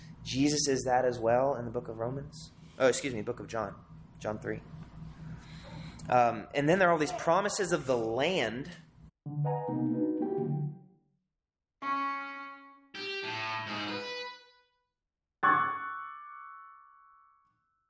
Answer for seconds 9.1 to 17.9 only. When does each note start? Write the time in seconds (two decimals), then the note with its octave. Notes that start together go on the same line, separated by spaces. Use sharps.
9.26 D3
9.45 B4 D#5 F#5 G#5 A#5
9.68 C3 A#3 B3 D#4
9.91 D4 D#4 F#4 B4
10.21 A#3 E4 F#4 G4 G5
10.38 D3 F#3
11.82 C#4 C#6
12.95 G4
13.24 A2
13.66 G#2 G#4
13.88 B4
15.43 C#6 D6 E6 F#6 G#6 A6